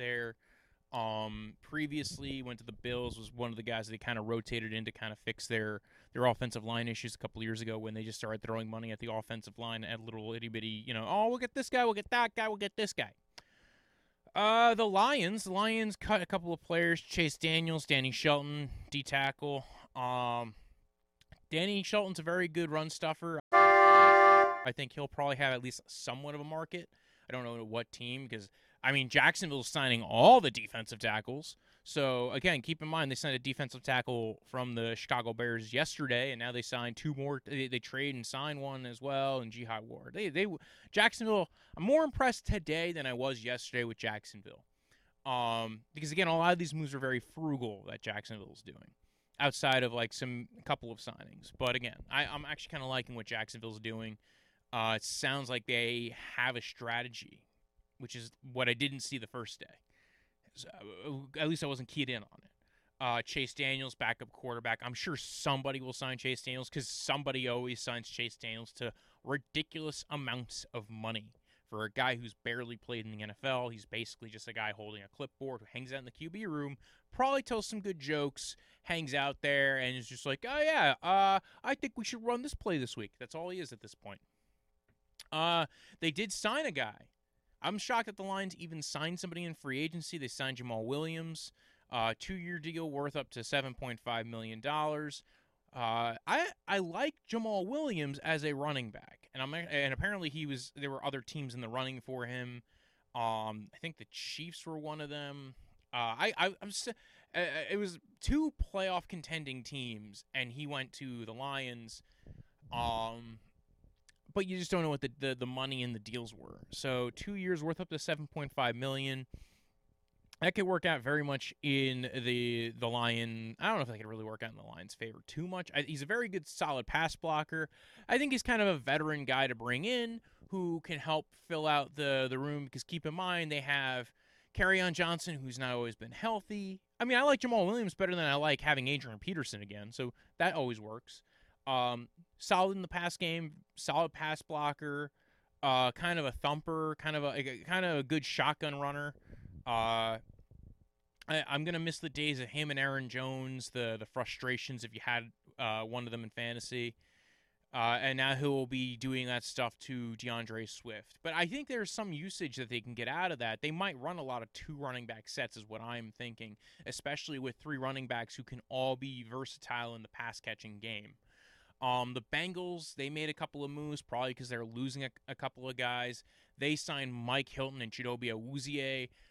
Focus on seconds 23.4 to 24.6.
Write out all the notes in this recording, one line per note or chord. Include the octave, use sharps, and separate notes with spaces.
F4 G4 D5 F5